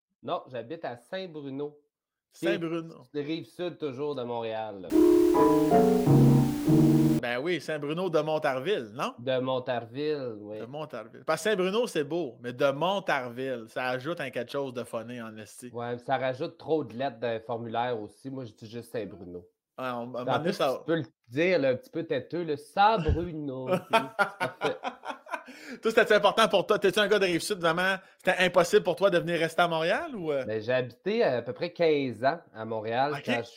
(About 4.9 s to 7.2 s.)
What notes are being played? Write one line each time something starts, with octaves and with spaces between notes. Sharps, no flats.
D#4 F4 G#4
D#3 D4 A4 D#5 G#5 B5
F#3 B3 F#4 G#4 A4 F5
C#2 C3 D#3 A#3
D4
G1 D2 D#3 A#3 E4